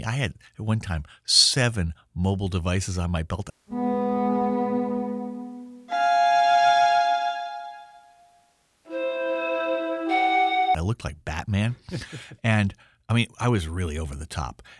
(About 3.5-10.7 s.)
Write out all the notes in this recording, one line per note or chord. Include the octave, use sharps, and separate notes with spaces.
G#3 B3
F5 G#5
E4 C5
G4 F#5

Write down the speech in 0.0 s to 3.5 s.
I had at one time seven mobile devices on my belt.